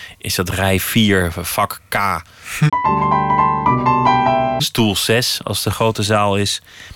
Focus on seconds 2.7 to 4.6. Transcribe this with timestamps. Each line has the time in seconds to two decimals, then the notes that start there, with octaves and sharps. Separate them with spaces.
2.73 B5
2.84 D2 D3 G3 A5 C6
3.02 C6
3.11 G5 B5
3.30 B5
3.38 A5 C6
3.66 C2 B2 G3 B5 D6
3.86 A5 C6
4.05 G5 B5
4.26 E5 G5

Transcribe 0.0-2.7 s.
Is dat rij 4, vak K, hm.